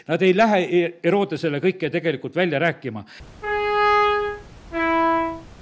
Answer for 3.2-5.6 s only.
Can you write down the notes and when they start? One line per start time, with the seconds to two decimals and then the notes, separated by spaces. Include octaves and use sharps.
3.44 G#4
4.71 E4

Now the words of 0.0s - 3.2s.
Nad ei lähe Herodesele kõike tegelikult välja rääkima,